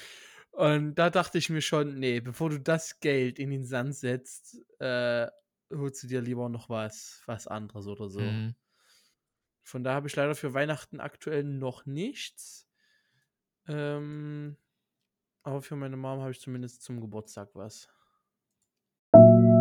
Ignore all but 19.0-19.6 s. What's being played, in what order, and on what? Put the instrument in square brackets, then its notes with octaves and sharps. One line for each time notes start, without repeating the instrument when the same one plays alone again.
[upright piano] A#2 F#3 E5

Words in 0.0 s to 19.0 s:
Und da dachte ich mir schon, nee, bevor du das Geld in den Sand setzt, äh, holst du dir lieber noch was, was anderes oder so. Mhm. Von da habe ich leider für Weihnachten aktuell noch nichts. Ähm, aber für meine Mom habe ich zumindest zum Geburtstag was.